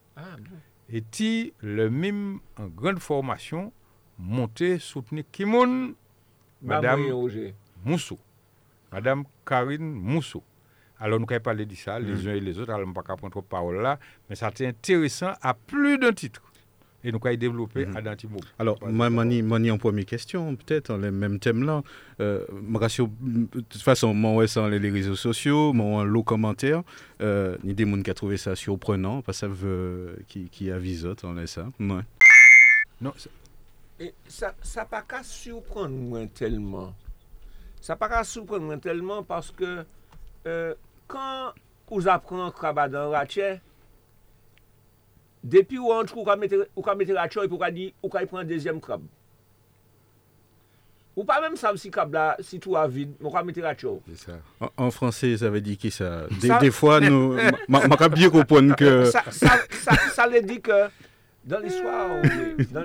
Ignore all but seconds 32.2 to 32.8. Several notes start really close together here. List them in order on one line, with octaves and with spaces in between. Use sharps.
C7 C#7 A6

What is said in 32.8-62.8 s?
Non, et ça n'a pas qu'à surprendre moi tellement. Ça n'a pas qu'à surprendre moi tellement parce que euh, quand vous apprenez un crabat dans Ratchet, Depi ou antre ou ka mette la choy pou ka di ou ka y pren dezyem krab. Ou pa mèm sav si krab la, si tou a vide, mou ka mette la choy. En fransè, sa ve di ki sa? De fwa nou, ma ka biye koupon ke... Sa le di ke, dan l'histoire, dan